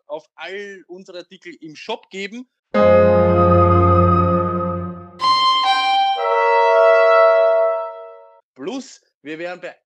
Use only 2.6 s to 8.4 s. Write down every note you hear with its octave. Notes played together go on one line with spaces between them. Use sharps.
F#2 F3 G#3 C5 G#5 D#6
C6
G5
A#4 C#5 E5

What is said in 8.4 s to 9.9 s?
Plus, wir werden bei